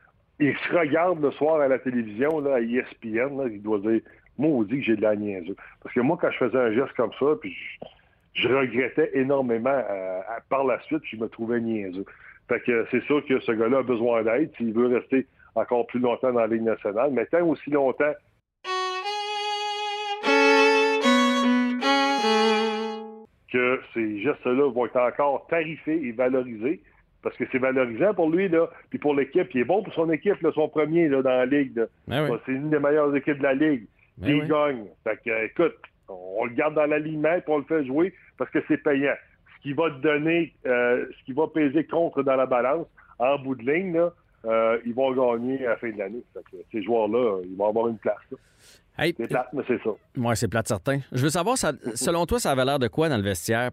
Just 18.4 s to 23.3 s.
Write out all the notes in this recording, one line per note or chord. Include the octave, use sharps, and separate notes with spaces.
F#4
G#4
C#4 A4
B3 C#5
B3
C#4 G#4
A3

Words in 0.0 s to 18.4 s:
il se regarde le soir à la télévision, là, à ESPN, là, il doit dire Maudit que j'ai de la niaise. Parce que moi, quand je faisais un geste comme ça, puis je, regrettais énormément euh, par la suite, je me trouvais niaiseux. Fait que c'est sûr que ce gars-là a besoin d'aide s'il veut rester encore plus longtemps dans la Ligue nationale, mais tant aussi longtemps